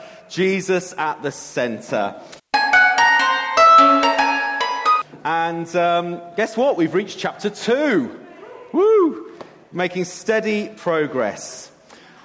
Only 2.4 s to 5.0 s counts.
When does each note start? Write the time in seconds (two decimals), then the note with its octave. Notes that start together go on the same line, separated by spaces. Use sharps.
2.54 G#5
2.73 F#5
2.98 A#5
3.19 C5
3.57 E5
3.78 C#4
4.03 A#5
4.18 G#5
4.61 B5
4.85 D#6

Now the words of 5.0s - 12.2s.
And um, guess what? We've reached chapter 2. Woo! Making steady progress.